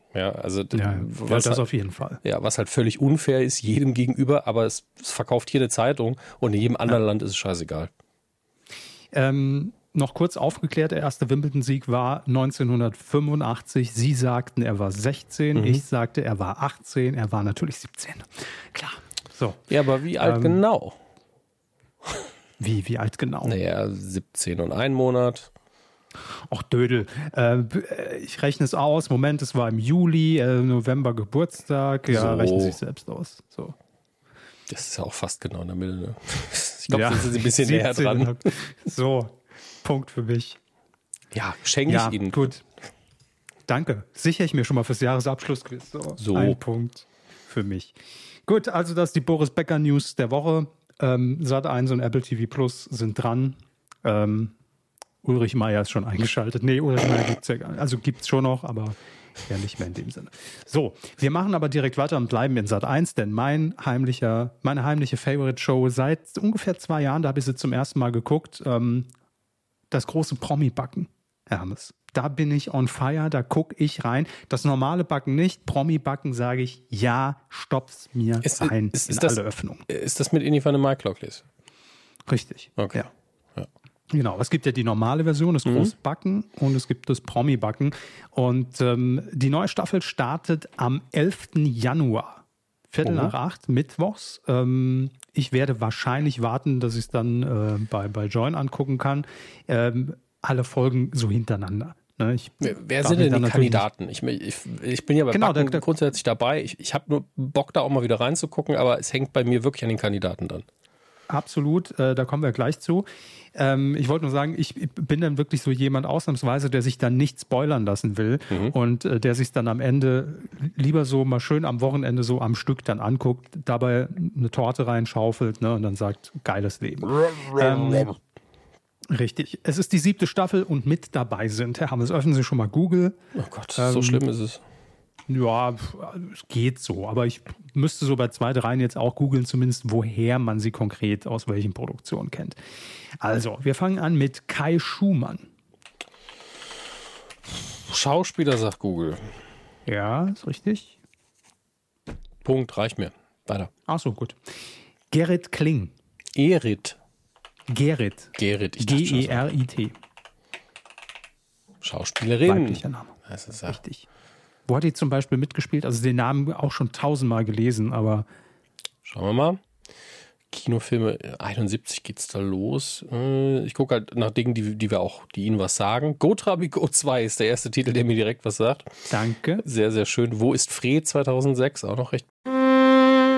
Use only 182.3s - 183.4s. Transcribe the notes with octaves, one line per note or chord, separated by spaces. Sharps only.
C4